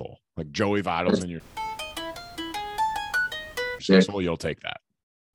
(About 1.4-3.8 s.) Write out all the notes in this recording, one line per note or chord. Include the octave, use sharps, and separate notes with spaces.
A4
D#5
E4
F5
E4
G#4
A5
G#5
F#6
D#5
B4